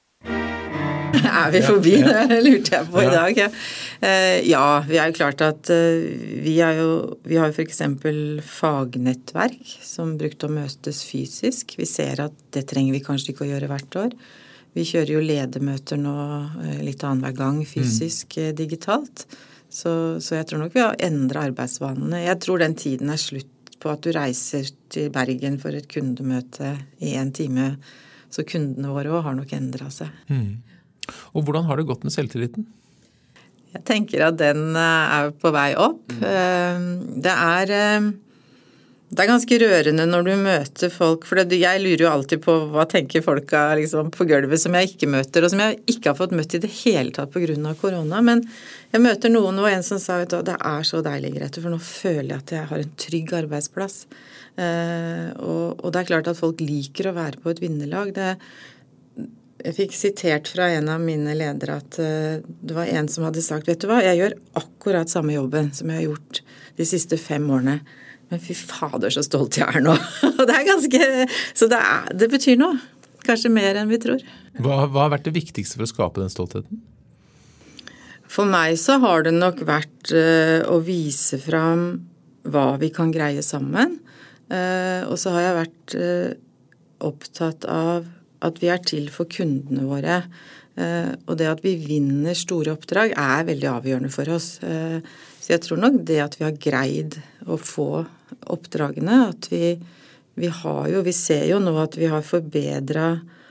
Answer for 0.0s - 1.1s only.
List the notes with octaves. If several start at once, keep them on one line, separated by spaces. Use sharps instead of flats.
E2 A#3 D#4 E4 G4 A#4
F#2 D3 D#3 F3 D#4 E4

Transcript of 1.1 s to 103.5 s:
er vi forbi? Det lurte jeg på i dag. Ja, ja vi er jo klart at vi, er jo, vi har jo f.eks. fagnettverk som brukte å møtes fysisk. Vi ser at det trenger vi kanskje ikke å gjøre hvert år. Vi kjører jo ledermøter nå eh, litt annenhver gang fysisk mm. digitalt. Så, så, jeg tror nok vi har endra arbeidsvanene. Jeg tror den tiden er slutt på at du reiser til Bergen for et kundemøte i en time. Så kundene våre òg har nok endra seg. Mm. Og hvordan har det gått med selvtilliten? Jeg tenker at den eh, er på vei opp. Mm. Det er Det er ganske rørende når du møter folk, for jeg lurer jo alltid på hva tenker folka liksom, på gulvet som jeg ikke møter, og som jeg ikke har fått møtt i det hele tatt pga. korona. Men jeg møter noen, og en som sa at det er så deilig, Grete, for nå føler jeg at jeg har en trygg arbeidsplass. Eh, og, og, det er klart at folk liker å være på et vinnerlag. Jeg fikk sitert fra en av mine ledere at uh, det var en som hadde sagt vet du hva, jeg gjør akkurat samme jobben som jeg har gjort de siste fem årene. Men fy fader, så stolt jeg er nå. Det er ganske Så det, er, det, betyr noe. Kanskje mer enn vi tror. Hva, hva har vært det viktigste for å skape den stoltheten? For meg så har det nok vært uh, å vise fram hva vi kan greie sammen. Uh, og så har jeg vært uh, opptatt av at vi er til for kundene våre. Og det at vi vinner store oppdrag er veldig avgjørende for oss. Så jeg tror nok det at vi har greid å få oppdragene, at vi, vi har jo Vi ser jo nå at vi har forbedra